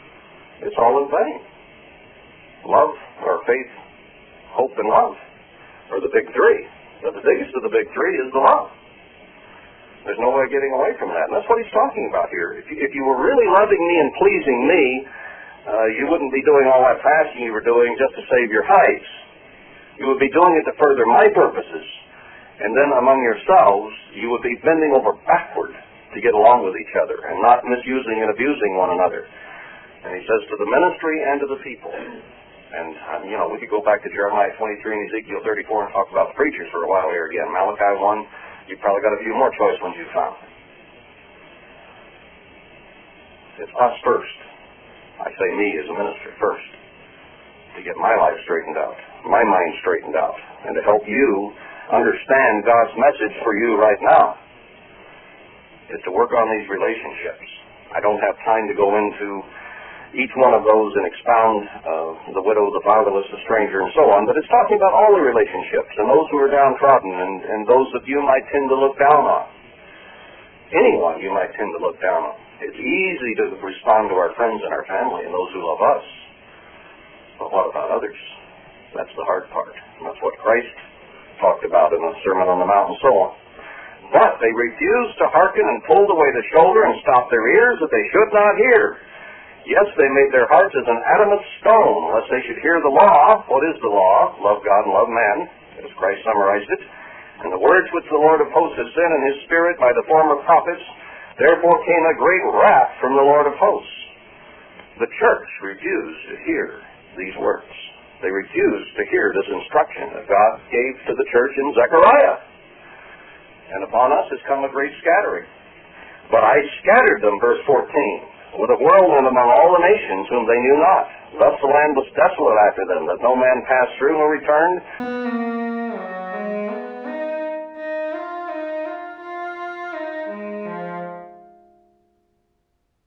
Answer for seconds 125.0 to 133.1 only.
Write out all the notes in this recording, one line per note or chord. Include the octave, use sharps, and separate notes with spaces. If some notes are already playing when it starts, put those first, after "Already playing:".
Already playing: B3
A#3
F#3
G#3
B3
D#4
D#4
F4
D#4
F4
F4
D#4
G#3
F3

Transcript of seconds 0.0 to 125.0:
it's all in vain. Love, or faith, hope, and love are the big three. But the biggest of the big three is the love. There's no way of getting away from that. And that's what he's talking about here. If you, if you were really loving me and pleasing me, uh, you wouldn't be doing all that fasting you were doing just to save your hides. You would be doing it to further my purposes. And then among yourselves, you would be bending over backward to get along with each other and not misusing and abusing one another. And he says to the ministry and to the people. And, um, you know, we could go back to Jeremiah 23 and Ezekiel 34 and talk about the preachers for a while here again. Malachi 1, you've probably got a few more choice ones you found. It's us first. I say me as a minister first. To get my life straightened out, my mind straightened out, and to help you understand God's message for you right now is to work on these relationships. I don't have time to go into each one of those and expound uh, the widow, the fatherless, the stranger, and so on. But it's talking about all the relationships and those who are downtrodden and, and those that you might tend to look down on. Anyone you might tend to look down on. It's easy to respond to our friends and our family and those who love us. But what about others? That's the hard part. And that's what Christ talked about in the Sermon on the Mount and so on. But they refused to hearken and pulled away the shoulder and stopped their ears that they should not hear Yes, they made their hearts as an adamant stone, lest they should hear the law. What is the law? Love God and love man, as Christ summarized it. And the words which the Lord of hosts has sent in his Spirit by the former prophets, therefore came a great wrath from the Lord of hosts. The church refused to hear these words. They refused to hear this instruction that God gave to the church in Zechariah. And upon us has come a great scattering. But I scattered them, verse 14 with a whirlwind among all the nations whom they knew not. Thus the land was desolate after them, that no man passed through nor returned,